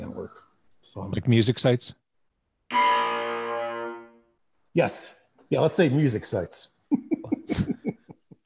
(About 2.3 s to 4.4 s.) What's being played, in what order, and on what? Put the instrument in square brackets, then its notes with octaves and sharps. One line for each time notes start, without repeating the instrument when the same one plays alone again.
[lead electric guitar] A#2 B5